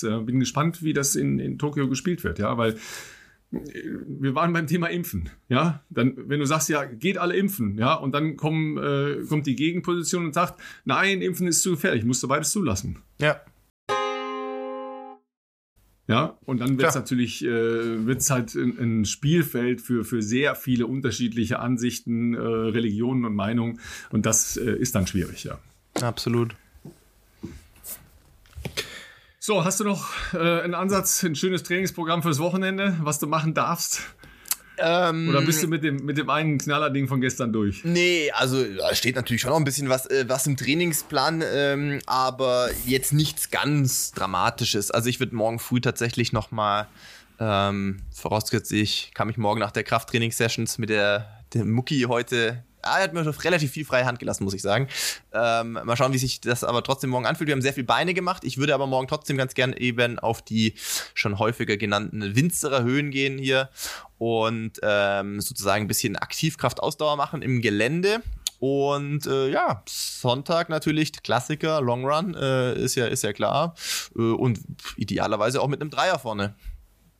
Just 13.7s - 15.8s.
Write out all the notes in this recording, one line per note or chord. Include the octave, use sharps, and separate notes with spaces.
C4 G#4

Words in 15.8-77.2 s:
Ja, und dann wird es natürlich, äh, wird es halt ein, Spielfeld für, für sehr viele unterschiedliche Ansichten, äh, Religionen und Meinungen. Und das äh, ist dann schwierig, ja. Absolut. So, hast du noch äh, einen Ansatz, ein schönes Trainingsprogramm fürs Wochenende, was du machen darfst? Ähm, Oder bist du mit dem, mit dem einen Knallerding von gestern durch? Nee, also da steht natürlich schon noch ein bisschen was, äh, was im Trainingsplan, ähm, aber jetzt nichts ganz Dramatisches. Also ich würde morgen früh tatsächlich nochmal, ähm, vorausgesetzt ich kann mich morgen nach der Krafttrainingssessions mit der, der Mucki heute er hat mir relativ viel freie Hand gelassen, muss ich sagen. Ähm, mal schauen, wie sich das aber trotzdem morgen anfühlt. Wir haben sehr viel Beine gemacht. Ich würde aber morgen trotzdem ganz gern eben auf die schon häufiger genannten Winzerer Höhen gehen hier und ähm, sozusagen ein bisschen Aktivkraft-Ausdauer machen im Gelände. Und äh, ja, Sonntag natürlich Klassiker, Long Run, äh, ist ja ist ja klar. Äh, und idealerweise auch mit einem Dreier vorne.